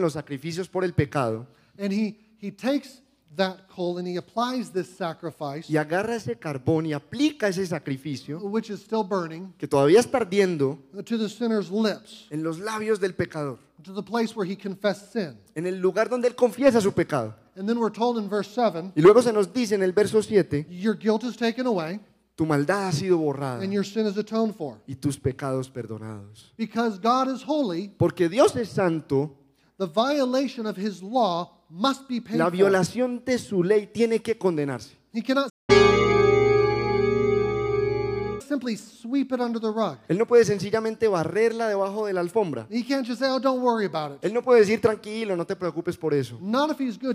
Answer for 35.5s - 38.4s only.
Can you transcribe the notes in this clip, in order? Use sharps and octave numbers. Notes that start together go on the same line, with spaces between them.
C2 A#2 G4 G#4 D6 C#7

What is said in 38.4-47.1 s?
simply sweep it under the rug. Él no puede sencillamente barrerla debajo de la alfombra. He can't just say, oh, don't worry about it. Él no puede decir tranquilo, no te preocupes por eso. Not if he's good,